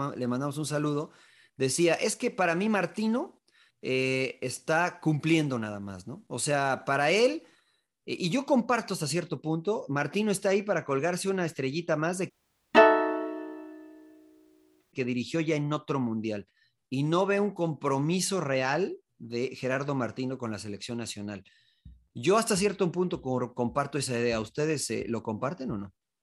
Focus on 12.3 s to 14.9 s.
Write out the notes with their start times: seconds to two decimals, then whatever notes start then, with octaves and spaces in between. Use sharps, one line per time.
12.75 D#4 F#4 A4 E5